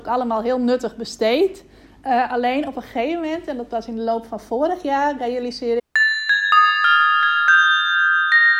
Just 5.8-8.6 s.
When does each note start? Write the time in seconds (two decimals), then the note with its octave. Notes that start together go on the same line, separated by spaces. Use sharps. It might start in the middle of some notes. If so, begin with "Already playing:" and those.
5.96 A6
6.29 G#6
6.52 D#6
6.84 F6
7.23 G#6
7.48 G6
8.32 A#6